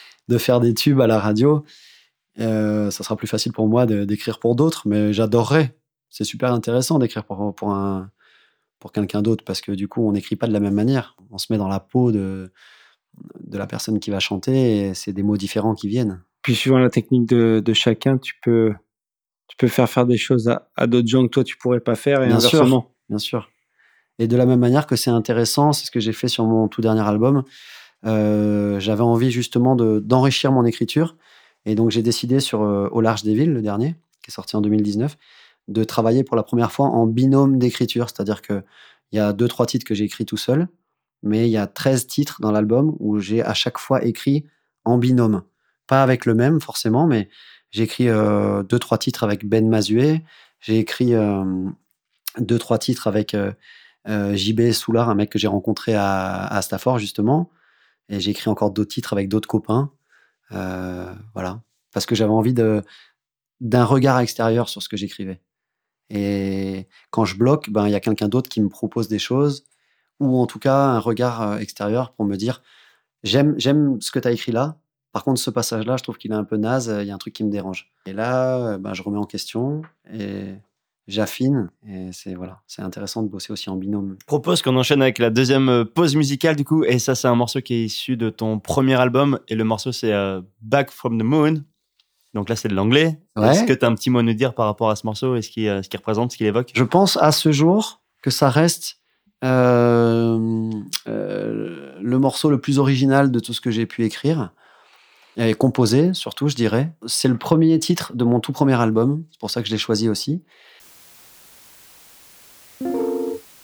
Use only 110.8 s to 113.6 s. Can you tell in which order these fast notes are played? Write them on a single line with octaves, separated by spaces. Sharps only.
C4 F4 C#4 A#4 A4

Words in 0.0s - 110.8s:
de faire des tubes à la radio, ça sera plus facile pour moi d'écrire pour d'autres, mais j'adorerais. C'est super intéressant d'écrire pour, pour, pour quelqu'un d'autre parce que du coup, on n'écrit pas de la même manière. On se met dans la peau de, de la personne qui va chanter c'est des mots différents qui viennent. Puis suivant la technique de, de chacun, tu peux tu peux faire faire des choses à, à d'autres gens que toi tu pourrais pas faire et Bien sûr. bien sûr. Et de la même manière que c'est intéressant, c'est ce que j'ai fait sur mon tout dernier album. euh, J'avais envie justement de- d'enrichir mon écriture. Et donc j'ai décidé sur euh, Au large des villes, le dernier, qui est sorti en 2019, de travailler pour la première fois en binôme d'écriture. C'est-à-dire qu'il y a deux, trois titres que j'ai écrits tout seul, mais il y a 13 titres dans l'album où j'ai à chaque fois écrit en binôme. Pas avec le même forcément, mais j'ai écrit euh, deux, trois titres avec Ben Mazué. J'ai écrit euh, deux, trois titres avec euh, euh, JB Soulard, un mec que j'ai rencontré à, à Stafford, justement. Et j'ai écrit encore d'autres titres avec d'autres copains. Euh, voilà. Parce que j'avais envie d'un regard extérieur sur ce que j'écrivais. Et quand je bloque, ben, il y a quelqu'un d'autre qui me propose des choses, ou en tout cas un regard euh, extérieur pour me dire j'aime, j'aime ce que tu as écrit là. Par contre, ce passage-là, je trouve qu'il est un peu naze, il y a un truc qui me dérange. Et là, ben, je remets en question et j'affine. Et c'est voilà, c'est intéressant de bosser aussi en binôme. Je propose qu'on enchaîne avec la deuxième euh, pause musicale du coup. Et ça, c'est un morceau qui est issu de ton premier album. Et le morceau, c'est euh, Back from the Moon. Donc là, c'est de l'anglais. Ouais. Est-ce que tu as un petit mot à nous dire par rapport à ce morceau et ce qu'il euh, qu'il représente, ce qu'il évoque? Je pense à ce jour que ça reste le morceau le plus original de tout ce que j'ai pu écrire et composer, surtout, je dirais. C'est le premier titre de mon tout premier album, c'est pour ça que je l'ai choisi aussi.